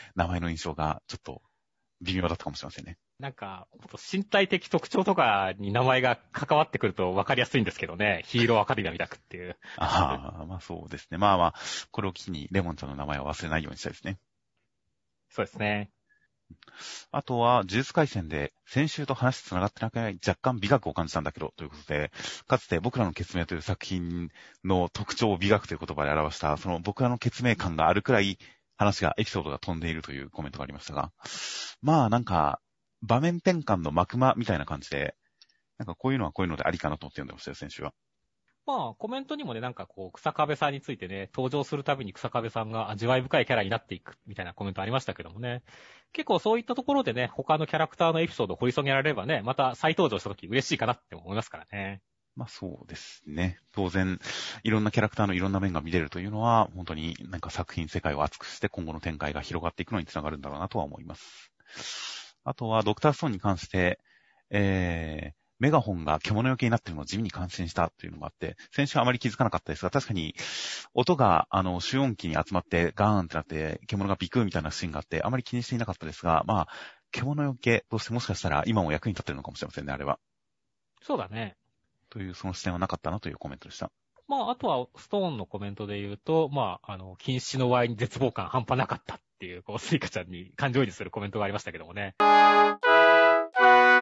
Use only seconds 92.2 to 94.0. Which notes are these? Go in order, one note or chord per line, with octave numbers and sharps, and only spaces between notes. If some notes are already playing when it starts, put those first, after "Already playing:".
Already playing: G#3 D4 G#4
E4 G#4 B4 E5
B3 F#4 B4 F#5